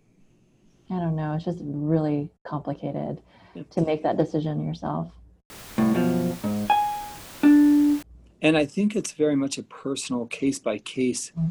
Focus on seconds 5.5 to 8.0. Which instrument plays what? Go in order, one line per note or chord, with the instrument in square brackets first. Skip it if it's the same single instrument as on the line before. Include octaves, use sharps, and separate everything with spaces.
[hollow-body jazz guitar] C2 A2
F#2 B2 F3
G#2
G#5
D4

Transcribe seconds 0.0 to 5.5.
i don't know it's just really complicated to make that decision yourself.